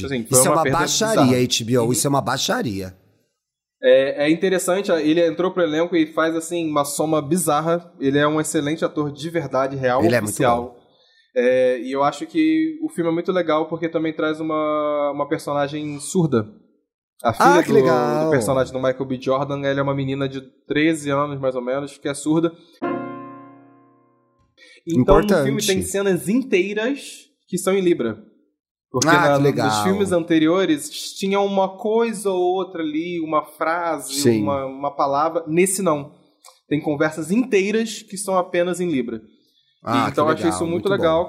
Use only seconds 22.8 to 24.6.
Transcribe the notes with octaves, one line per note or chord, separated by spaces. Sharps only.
B2 D#3 C#4 F4 C5 F6